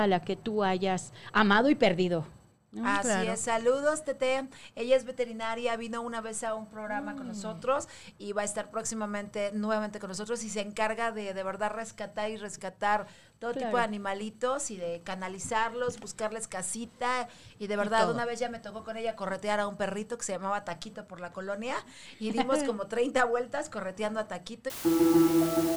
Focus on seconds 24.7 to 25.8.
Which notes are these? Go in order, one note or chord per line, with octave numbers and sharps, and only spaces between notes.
E3
E3
E3
E3
E4
E3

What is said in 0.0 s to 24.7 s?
a la que tú hayas amado y perdido. ¿No? Así Claro. es, saludos Tete. Ella es veterinaria, vino una vez a un programa Mm. con nosotros y va a estar próximamente nuevamente con nosotros y se encarga de de verdad rescatar y rescatar todo tipo de animalitos y de canalizarlos, buscarles casita y de verdad una vez ya me tocó con ella corretear a un perrito que se llamaba Taquito por la colonia y dimos como 30 vueltas correteando a Taquito